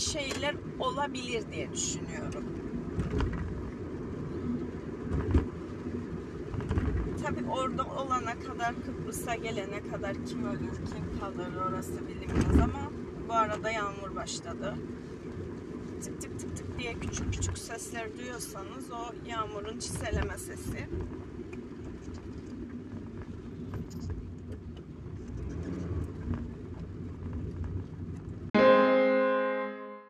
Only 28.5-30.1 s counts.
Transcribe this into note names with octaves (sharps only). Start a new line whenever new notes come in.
G#3 C4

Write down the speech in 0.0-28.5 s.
şeyler olabilir diye düşünüyorum. Tabi orada olana kadar Kıbrıs'a gelene kadar kim ölür kim kalır orası bilinmez ama bu arada yağmur başladı. Tık tık tık tık diye küçük küçük sesler duyuyorsanız o yağmurun çiseleme sesi.